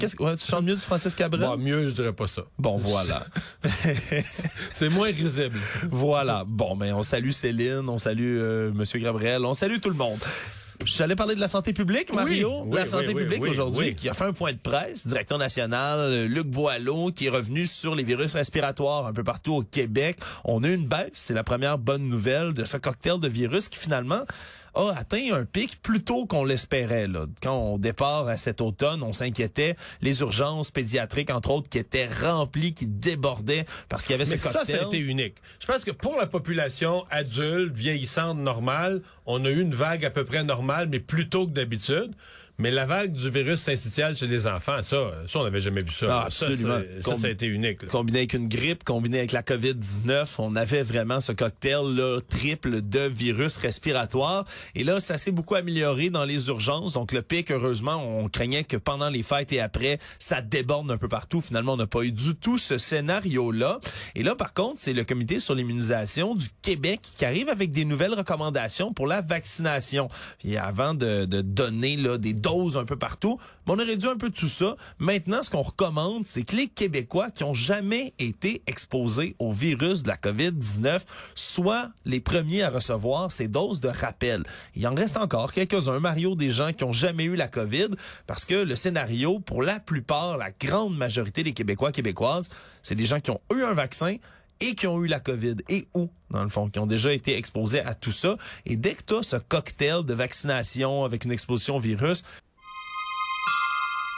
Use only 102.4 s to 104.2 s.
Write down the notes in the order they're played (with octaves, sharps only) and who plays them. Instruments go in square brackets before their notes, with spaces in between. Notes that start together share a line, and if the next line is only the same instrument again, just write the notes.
[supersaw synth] C6 D#6
[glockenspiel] D6 F6 E7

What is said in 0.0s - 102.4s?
qu'est-ce, ouais, tu chantes mieux du Francis Cabrel? Bon, mieux, je dirais pas ça. Bon, voilà. C'est moins risible. Voilà. Bon, ben on salue Céline, on salue euh, Monsieur Gabriel, on salue tout le monde. J'allais parler de la santé publique, Mario. oui, la oui, santé oui, publique aujourd'hui, qui a fait un point de presse, directeur national euh, Luc Boileau, qui est revenu sur les virus respiratoires un peu partout au Québec. On a eu une baisse, c'est la première bonne nouvelle de ce cocktail de virus qui finalement a atteint un pic plus tôt qu'on l'espérait. Là. Quand on départ à cet automne, on s'inquiétait. Les urgences pédiatriques, entre autres, qui étaient remplies, qui débordaient parce qu'il y avait Mais ce ça, cocktail. ça a été unique. Je pense que pour la population adulte, vieillissante, normale, on a eu une vague à peu près normale, mais plus tôt que d'habitude. Mais la vague du virus syncytial chez les enfants, ça, ça on n'avait jamais vu ça. Ah, absolument. Ça, ça, a été unique. là. combiné avec une grippe, combiné avec la COVID-19, on avait vraiment ce cocktail-là triple de virus respiratoires. Et là, ça s'est beaucoup amélioré dans les urgences. Donc, le pic, heureusement, on craignait que pendant les fêtes et après, ça déborde un peu partout. Finalement, on n'a pas eu du tout ce scénario-là. Et là, par contre, c'est le comité sur l'immunisation du Québec qui arrive avec des nouvelles recommandations pour la vaccination. Puis avant de, de donner là, des doses un peu partout, mais on a réduit un peu tout ça. Maintenant, ce qu'on recommande, c'est que les Québécois qui ont jamais été exposés au virus de la COVID-19 soient les premiers à recevoir ces doses de rappel. Il en reste encore quelques-uns, Mario, des gens qui ont jamais eu la COVID, parce que le scénario, pour la plupart, la grande majorité des Québécois, Québécoises, c'est des gens qui ont eu un vaccin et qui ont eu la COVID et où? Dans le fond, qui ont déjà été exposés à tout ça. Et dès que tu as ce cocktail de vaccination avec une exposition au virus,